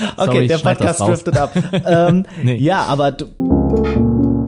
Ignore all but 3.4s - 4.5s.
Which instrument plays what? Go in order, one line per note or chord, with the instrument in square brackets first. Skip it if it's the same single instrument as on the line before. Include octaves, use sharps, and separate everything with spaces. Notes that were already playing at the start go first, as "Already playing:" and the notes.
Already playing: [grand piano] C3 F3 C4
C#2
A3
A#2
C#4